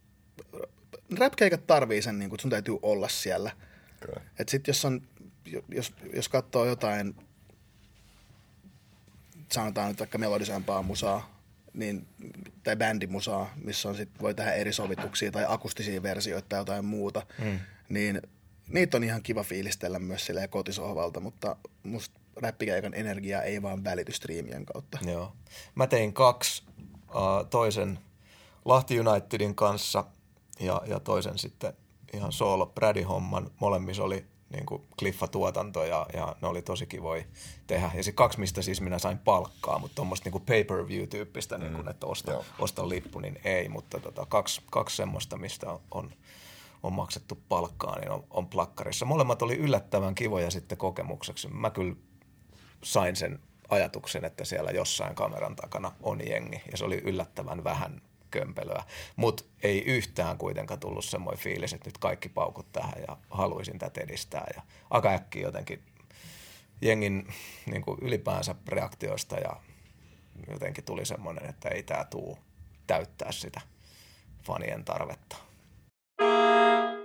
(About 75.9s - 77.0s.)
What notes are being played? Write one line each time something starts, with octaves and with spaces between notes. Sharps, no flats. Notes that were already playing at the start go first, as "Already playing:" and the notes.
A#3 E4 G4 G#4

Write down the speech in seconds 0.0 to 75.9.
räppikeikat tarvii sen, niin kun sun täytyy olla siellä. Kyllä. Et sit jos on, jos, jos katsoo jotain, sanotaan nyt vaikka melodisempaa musaa, niin, tai bändimusaa, missä on sit, voi tehdä eri sovituksia tai akustisia versioita tai jotain muuta, mm. niin niitä on ihan kiva fiilistellä myös silleen kotisohvalta, mutta musta räppikeikan energia ei vaan välity striimien kautta. Joo. Mä tein kaksi, uh, toisen Lahti Unitedin kanssa ja, ja toisen sitten ihan solo Brady-homman. Molemmissa oli niin kuin kliffatuotanto ja, ja ne oli tosi kivoja tehdä. Ja se kaksi, mistä siis minä sain palkkaa, mutta tuommoista niin pay-per-view-tyyppistä, mm. niin kuin, että osta, Joo. osta lippu, niin ei. Mutta tota, kaksi, kaksi semmoista, mistä on, on, on maksettu palkkaa, niin on, on plakkarissa. Molemmat oli yllättävän kivoja sitten kokemukseksi. Mä kyllä sain sen ajatuksen, että siellä jossain kameran takana on jengi, ja se oli yllättävän vähän kömpelöä. Mutta ei yhtään kuitenkaan tullut semmoinen fiilis, että nyt kaikki paukut tähän ja haluaisin tätä edistää. Ja aika äkkiä jotenkin jengin niin kuin ylipäänsä reaktioista ja jotenkin tuli semmoinen, että ei tämä tuu täyttää sitä fanien tarvetta.